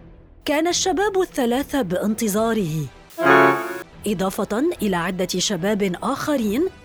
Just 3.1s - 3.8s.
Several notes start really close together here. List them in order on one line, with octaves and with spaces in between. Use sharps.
E4 F3 C#3 A3 F#4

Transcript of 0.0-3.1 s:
كان الشباب الثلاثة بانتظاره